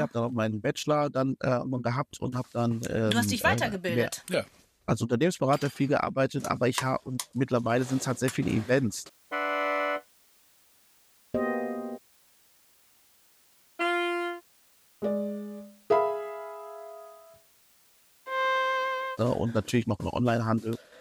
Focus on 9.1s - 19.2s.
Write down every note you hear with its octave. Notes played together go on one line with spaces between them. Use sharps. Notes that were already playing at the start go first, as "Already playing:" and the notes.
D4 B4 D5 E5 F#5 C6
A#3 B3 F#4 G4 C5 D#5
F4
G#3 D5
G#4 E5 F5 B5
C5